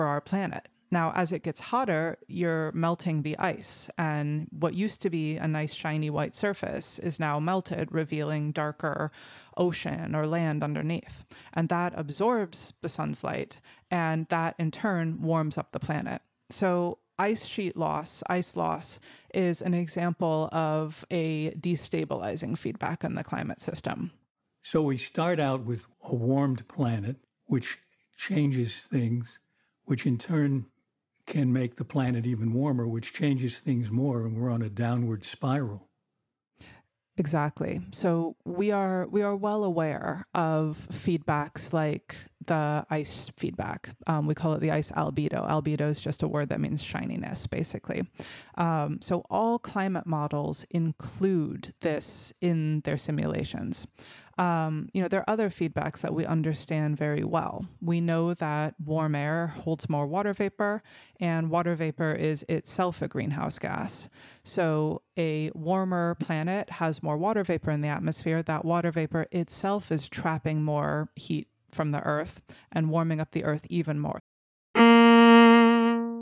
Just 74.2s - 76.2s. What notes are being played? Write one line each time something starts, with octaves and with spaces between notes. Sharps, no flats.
A#3